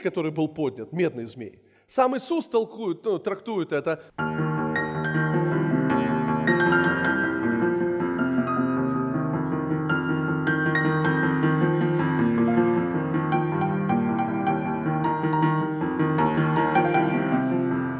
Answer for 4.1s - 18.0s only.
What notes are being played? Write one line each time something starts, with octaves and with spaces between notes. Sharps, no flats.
D#2 F6
D#3
D#2
D#2 A#6
D#2
G6
D#3
F3
C2
C3
D#2
D#2
D#2
F3 A#6
G6
F2
F6
F2 G6
C2 G6
C2
A#2
F3
F3
F2
C3 F6
C3
D#6
C3
D#2
D#2
D#3
F2
D#3
D#3
F2 F6
D#3
F2
D#3 G6
D#3
A#6
D#3
F2 G6
F2
D#3
F3
F3
F2
A#2
A#2
F5
F3
F2
D#3
D#3
F3 G5
G2
G5
G2
A#2 G5
C2
G5
C2
D#2 G5
D#2
D#3
D#3 A#5
D#3
A#5
D#3
D#3
F2
D#3
D#2 A#5
D#3
D#3 A#5
F3 G5
F5
C2 G5
C3
C3
F3
F2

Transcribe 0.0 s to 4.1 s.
который был поднят, медный змей. Сам Иисус толкует, ну, трактует это